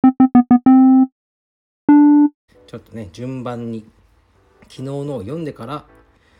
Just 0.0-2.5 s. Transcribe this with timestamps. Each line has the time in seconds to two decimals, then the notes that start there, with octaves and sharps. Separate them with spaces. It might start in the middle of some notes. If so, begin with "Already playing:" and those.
0.04 C4
0.20 C4
0.35 B3
0.51 B3
0.66 C4
1.89 D4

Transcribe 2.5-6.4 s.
ちょっとね順番に昨日のを読んでから